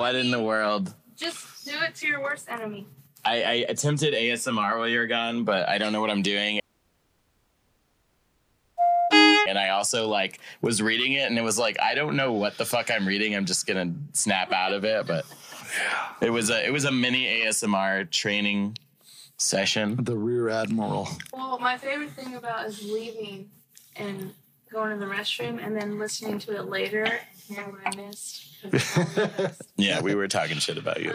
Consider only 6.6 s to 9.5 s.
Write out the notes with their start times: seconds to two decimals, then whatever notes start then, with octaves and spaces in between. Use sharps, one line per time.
8.78 F5
9.11 D#4 G#4